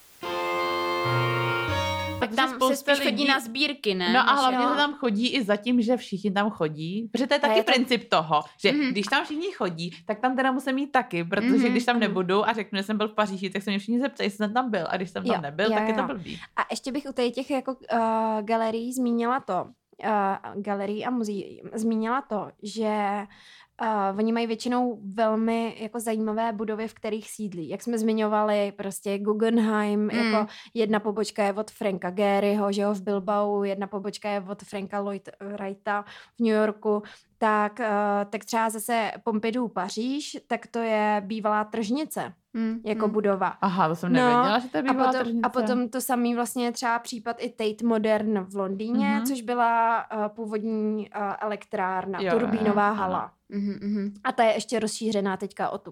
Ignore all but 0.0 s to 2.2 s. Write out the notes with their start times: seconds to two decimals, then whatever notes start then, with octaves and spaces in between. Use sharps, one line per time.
0.23 F4 A4 C5
1.04 B2 C4 C#4 A#4
1.68 F#2 D#4 C#5 A#5